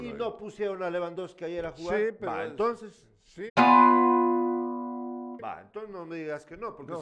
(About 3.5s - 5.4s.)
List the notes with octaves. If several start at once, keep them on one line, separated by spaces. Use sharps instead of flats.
B3 F4 D5 G#5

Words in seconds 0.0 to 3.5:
Y ahí. no pusieron a Lewandowski ayer a jugar. Sí, pero entonces, sí.